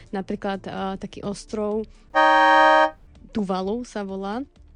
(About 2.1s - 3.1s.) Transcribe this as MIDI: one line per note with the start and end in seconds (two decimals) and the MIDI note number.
2.15 2.84 63
2.15 2.84 73
2.15 2.84 75
2.15 2.84 79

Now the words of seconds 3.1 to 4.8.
Tuvalu sa volá,